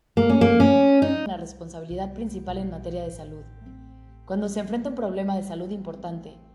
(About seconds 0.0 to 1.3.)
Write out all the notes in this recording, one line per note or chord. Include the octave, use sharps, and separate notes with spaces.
A#3
C#4
A#3
C#4
D#4